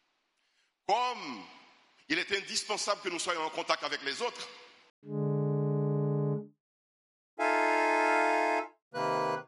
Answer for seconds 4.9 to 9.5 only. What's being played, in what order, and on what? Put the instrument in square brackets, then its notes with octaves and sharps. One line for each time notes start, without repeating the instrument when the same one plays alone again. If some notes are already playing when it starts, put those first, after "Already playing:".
[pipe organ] D3 G#3
[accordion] D#4 F4 A4 E5 F5 G#5
C3 D#3 A#3 B4 F#6